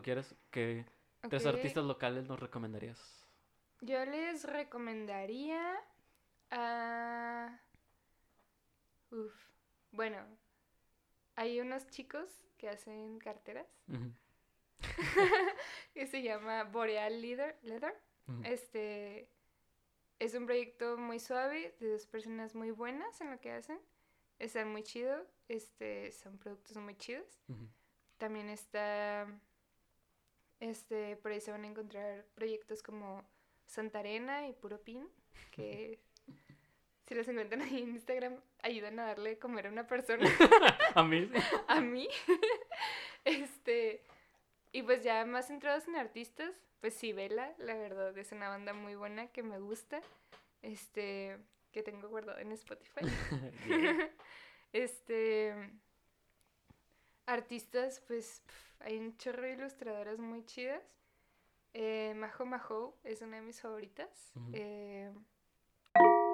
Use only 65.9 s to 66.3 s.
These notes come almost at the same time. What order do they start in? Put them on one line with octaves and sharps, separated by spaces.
F5 F4 G#4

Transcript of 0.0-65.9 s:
quieras. ¿Qué tres artistas locales nos recomendarías? Yo les recomendaría a... Uf. Bueno, hay unos chicos que hacen carteras que se llama Boreal Leather. Leather. Este es un proyecto muy suave de dos personas muy buenas en lo que hacen. Están muy chido. Este son productos muy chidos. También está este por ahí se van a encontrar proyectos como Santarena y Puro Pin que si los encuentran ahí en Instagram ayudan a darle comer a una persona A mí, a mí. este, y pues ya más centrados en artistas, pues sí, Vela, la verdad, es una banda muy buena que me gusta. Este, que tengo guardado en Spotify. Este, artistas, pues hay un chorro de ilustradoras muy chidas. Eh, Majo Majo es una de mis favoritas. Eh,